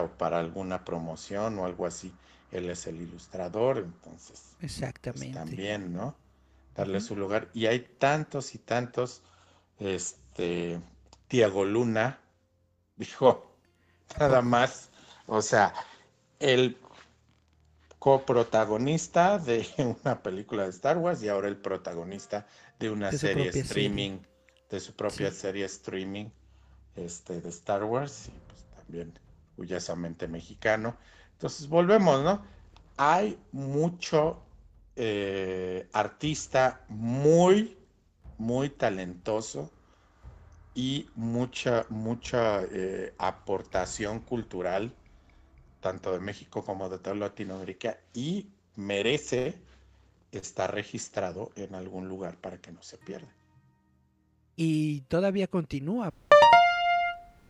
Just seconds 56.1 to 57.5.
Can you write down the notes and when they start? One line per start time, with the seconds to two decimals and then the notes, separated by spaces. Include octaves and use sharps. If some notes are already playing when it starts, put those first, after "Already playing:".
56.32 D5
56.42 A#5
56.53 F5